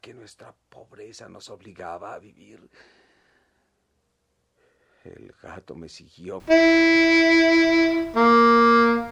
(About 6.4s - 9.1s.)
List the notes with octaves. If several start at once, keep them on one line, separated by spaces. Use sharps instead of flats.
E4
A#3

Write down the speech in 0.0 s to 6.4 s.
que nuestra pobreza nos obligaba a vivir. El gato me siguió